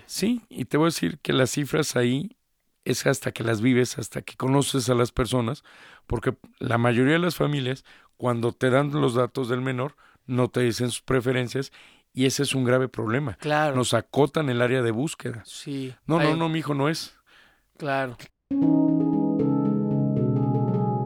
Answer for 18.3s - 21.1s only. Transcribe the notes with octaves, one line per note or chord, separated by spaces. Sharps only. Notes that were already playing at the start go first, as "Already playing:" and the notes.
C#4
E3 D#4
E3
G#4
G#3
C#3 A4
G#3
C#3
B2 A4
G#4
B2
A4
F#3
G#4